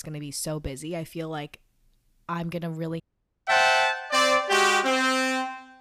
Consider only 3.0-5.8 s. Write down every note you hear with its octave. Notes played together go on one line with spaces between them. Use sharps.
C5 E5 F#5 G5 A5
C4 D5
G#3 F#4 G4
C4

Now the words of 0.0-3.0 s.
going to be so busy, I feel like I'm going to really